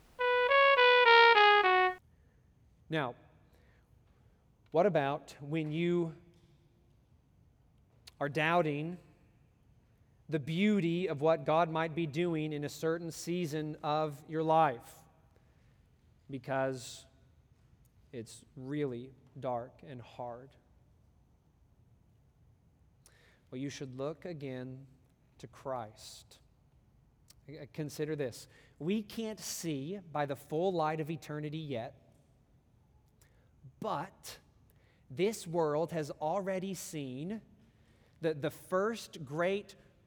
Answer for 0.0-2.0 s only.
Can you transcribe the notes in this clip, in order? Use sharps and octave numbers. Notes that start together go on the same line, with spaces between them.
B4
C#5
B4
A#4
G#4
F#4